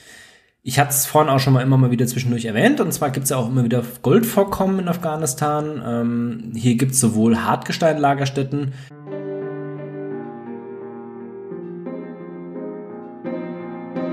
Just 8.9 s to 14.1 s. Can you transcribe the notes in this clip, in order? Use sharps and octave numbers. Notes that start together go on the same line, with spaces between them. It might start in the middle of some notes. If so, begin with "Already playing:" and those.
Already playing: D3
G3 D4
D3
G3 D4
A#2
G3 A#3
A#2
G3 A#3
F3
G#3 C4 D#4
F3
G#3 C4 D#4
A#2
F3 C4 D#4
A#2
F3 C4 D#4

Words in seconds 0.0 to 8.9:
Ich hatte es vorhin auch schon mal immer mal wieder zwischendurch erwähnt, und zwar gibt es ja auch immer wieder Goldvorkommen in Afghanistan. Ähm, hier gibt es sowohl Hartgesteinlagerstätten